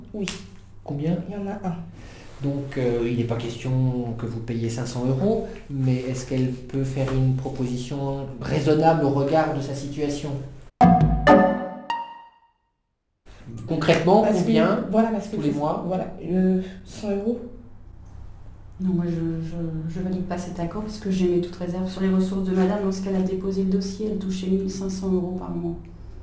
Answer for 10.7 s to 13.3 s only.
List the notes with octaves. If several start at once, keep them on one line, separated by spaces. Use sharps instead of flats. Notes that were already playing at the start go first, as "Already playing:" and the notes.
A#1 A#3 B3
G#1
F#3 G#3 B3 D4 G#4 D5
A#5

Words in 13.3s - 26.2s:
Concrètement, combien voilà, parce que tous les mois? Voilà, 100 euros. Non, moi je ne valide pas cet accord parce que j'ai mis toute réserve sur les ressources de madame. Lorsqu'elle a déposé le dossier, elle touchait 1500 euros par mois.